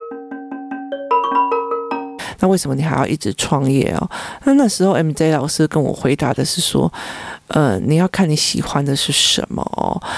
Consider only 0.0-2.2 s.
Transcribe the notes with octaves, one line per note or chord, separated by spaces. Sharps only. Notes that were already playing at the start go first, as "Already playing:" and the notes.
Already playing: A#4
C#4
C#4
C#4
C#4
C#5
A#4 B5
C#6
C#4 B5
A#4 A#5
A#4
C#4 A#5